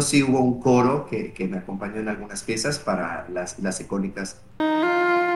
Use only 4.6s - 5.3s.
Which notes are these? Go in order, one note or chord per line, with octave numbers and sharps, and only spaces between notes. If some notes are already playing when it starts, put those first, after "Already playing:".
Already playing: D#4
F4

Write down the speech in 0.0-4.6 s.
Sí hubo un coro que, que me acompañó en algunas piezas para las, las icónicas